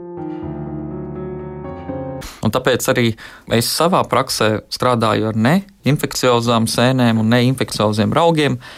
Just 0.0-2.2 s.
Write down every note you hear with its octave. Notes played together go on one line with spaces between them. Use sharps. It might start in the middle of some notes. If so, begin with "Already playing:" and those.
Already playing: F3
D#3
D2
D#3
F#3
F#3
F#3
F2 C#5
C#3 C5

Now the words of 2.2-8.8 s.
Un tāpēc arī es savā praksē strādāju ar ne infekciozām sēnēm un neinfekcioziem raugiem,